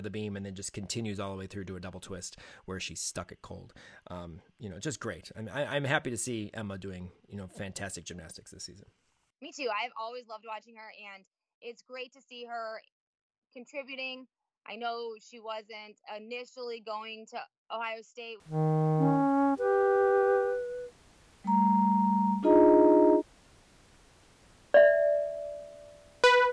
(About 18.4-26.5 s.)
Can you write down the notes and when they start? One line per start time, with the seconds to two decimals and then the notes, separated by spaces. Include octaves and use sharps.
18.48 D#3
18.99 C#4
19.59 G4 B4
21.44 G3 A3 A#5
22.43 D4 D#4 F4 G#4 D#5 A#5
24.74 D5 E5
26.24 B4